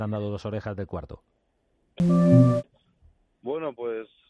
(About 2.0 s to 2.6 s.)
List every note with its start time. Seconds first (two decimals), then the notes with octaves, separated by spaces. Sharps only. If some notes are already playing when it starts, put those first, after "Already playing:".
Already playing: F3
2.08 C4 D5
2.32 B2